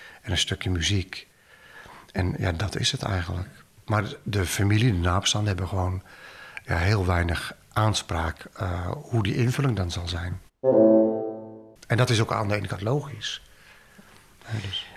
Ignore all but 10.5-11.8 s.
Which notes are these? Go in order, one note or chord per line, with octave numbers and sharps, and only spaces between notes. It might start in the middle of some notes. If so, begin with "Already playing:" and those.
C3
A2